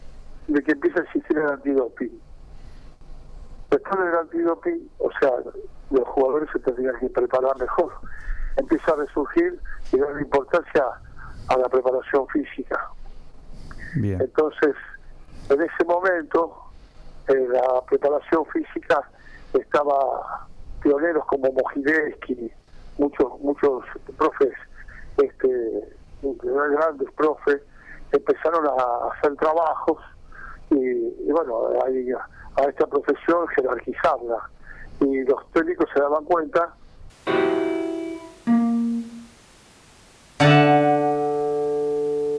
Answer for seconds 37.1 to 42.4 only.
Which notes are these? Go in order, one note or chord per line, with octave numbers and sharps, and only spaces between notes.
E4 F#4 G4 C5 F#5
A#3
D3 F#5 A5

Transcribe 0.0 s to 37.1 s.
de que empieza a existir el antidoping. Después del antidoping, o sea, los jugadores se tendrían que preparar mejor. Empieza a resurgir y dar importancia a la preparación física. Bien. Entonces, en ese momento, en la preparación física estaba pioneros como Mojideski, muchos muchos profes, este grandes profes, empezaron a hacer trabajos y, y bueno, hay- a esta profesión jerarquizarla. Y los técnicos se daban cuenta